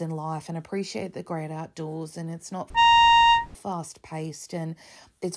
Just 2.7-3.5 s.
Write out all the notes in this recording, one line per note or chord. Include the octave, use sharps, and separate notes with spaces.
A#5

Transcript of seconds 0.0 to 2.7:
in life and appreciate the great outdoors. And it's not